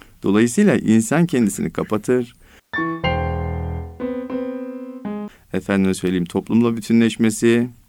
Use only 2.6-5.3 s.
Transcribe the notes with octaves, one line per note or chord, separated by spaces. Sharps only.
E3 C#6 A6
E1 C5 G5 C7 F7
B3 C4
B3 C4
G#3